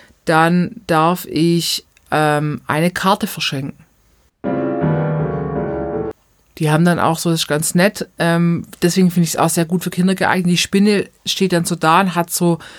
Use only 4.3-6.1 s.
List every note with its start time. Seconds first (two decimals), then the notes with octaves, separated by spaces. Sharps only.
4.44 C#3 E3 G3 C4 F4
4.81 D#2 D#3 G3 B3
5.18 D2 C#3 F#3 A#3
5.55 C#2 C#3 E3 G3
5.92 A2 E3 A3